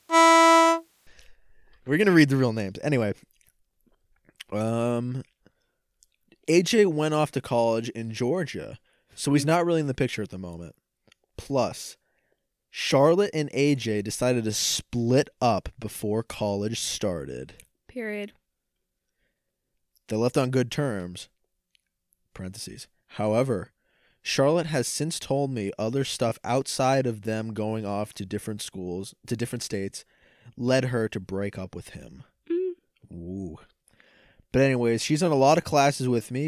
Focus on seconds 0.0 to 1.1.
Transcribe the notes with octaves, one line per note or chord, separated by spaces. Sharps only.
E4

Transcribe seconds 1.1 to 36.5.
We're gonna read the real names anyway. Um, AJ went off to college in Georgia, so he's not really in the picture at the moment. Plus, Charlotte and AJ decided to split up before college started. Period. They left on good terms. Parentheses. However, Charlotte has since told me other stuff outside of them going off to different schools, to different states, led her to break up with him. Mm. Ooh. But anyways, she's done a lot of classes with me.